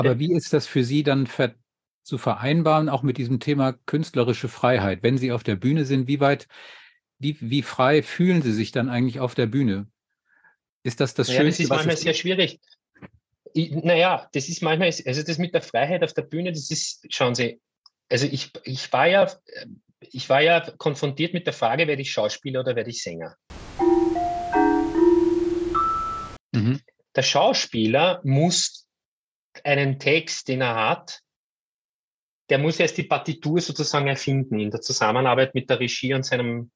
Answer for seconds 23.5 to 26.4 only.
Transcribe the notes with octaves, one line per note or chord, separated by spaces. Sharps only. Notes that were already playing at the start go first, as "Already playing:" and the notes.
E4 F4 G5
F5
D4 E4 G#4 F#5 A#5 G6
E4 F4
D6 E6